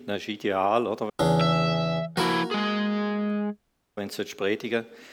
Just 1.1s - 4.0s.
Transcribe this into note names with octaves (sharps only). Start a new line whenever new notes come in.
E2 C#3 D4
E5
F3 A#3 E4 F#4
G#3 G#4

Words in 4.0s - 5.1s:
Wenn du predigen